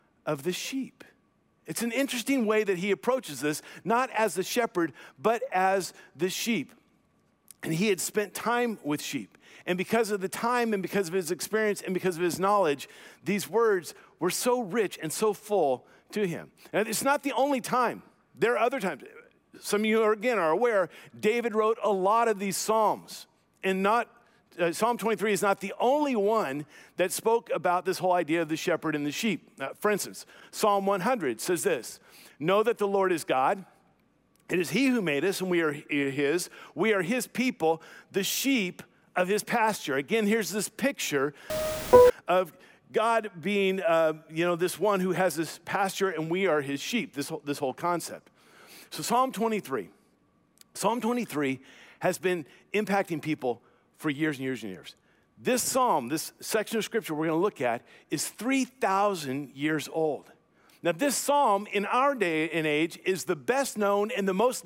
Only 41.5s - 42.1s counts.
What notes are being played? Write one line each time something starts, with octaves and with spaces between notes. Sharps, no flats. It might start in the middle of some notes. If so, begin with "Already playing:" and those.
Already playing: D#5
B4